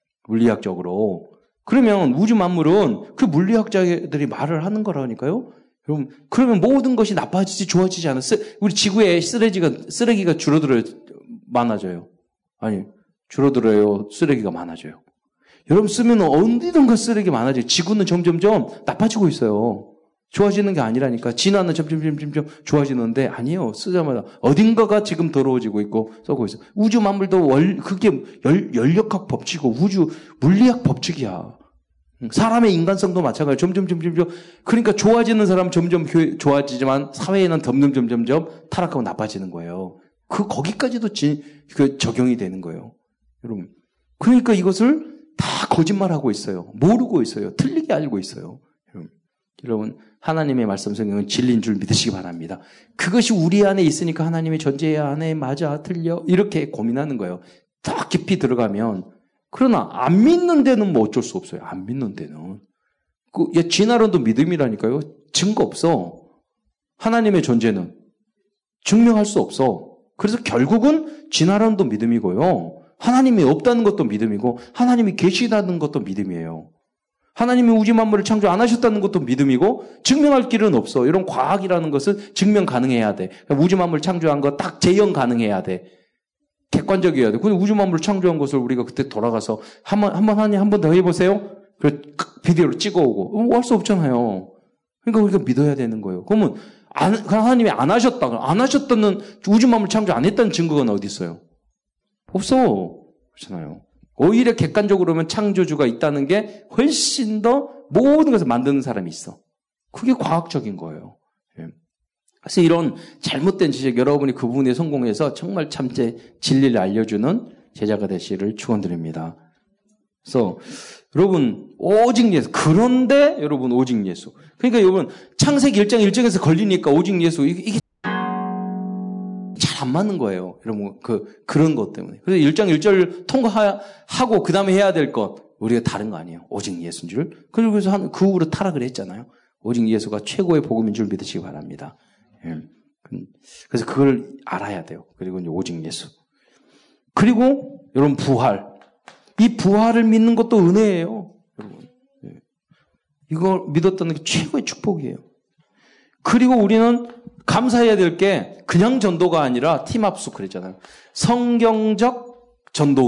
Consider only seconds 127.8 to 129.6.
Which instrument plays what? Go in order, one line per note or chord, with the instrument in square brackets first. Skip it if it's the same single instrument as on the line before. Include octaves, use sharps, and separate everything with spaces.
[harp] F#3 G#3 A#3 C#4 C5